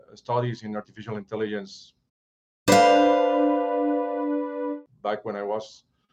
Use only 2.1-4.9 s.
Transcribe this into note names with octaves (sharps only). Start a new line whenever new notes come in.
D4 B4 C5 F5